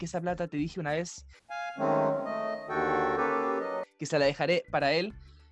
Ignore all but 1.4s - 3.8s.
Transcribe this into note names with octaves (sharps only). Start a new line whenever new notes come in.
F5 G#5
D#3 F#3 G#3 A3 C4 C#4
A3 D#5
D#2 D3 D#3 F#4 A4 G5
A#3 C#4 G4 A4 B4
F#3 D#5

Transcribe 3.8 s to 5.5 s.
que se la dejaré para él